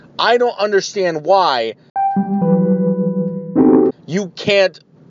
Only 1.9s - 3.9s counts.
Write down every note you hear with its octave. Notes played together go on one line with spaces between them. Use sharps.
G5
G3
E3 F#3 G3 B4
B3 C4 D#4 F#4 G4 A4